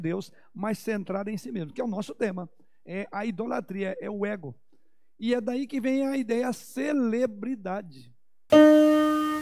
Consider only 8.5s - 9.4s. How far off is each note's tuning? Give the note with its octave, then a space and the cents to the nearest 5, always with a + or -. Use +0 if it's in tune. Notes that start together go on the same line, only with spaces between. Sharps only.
D#4 -35